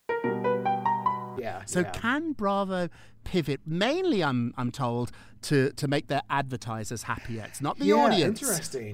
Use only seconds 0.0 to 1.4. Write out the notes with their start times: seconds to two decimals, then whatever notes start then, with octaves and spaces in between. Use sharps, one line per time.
0.09 A#4
0.24 B2 G3 A#4
0.44 B4
0.65 G5
0.85 A#5
1.06 B5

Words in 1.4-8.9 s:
Yeah, So yeah. can Bravo pivot mainly? I'm I'm told to to make their advertisers happier. It's not the Yeah, audience interesting.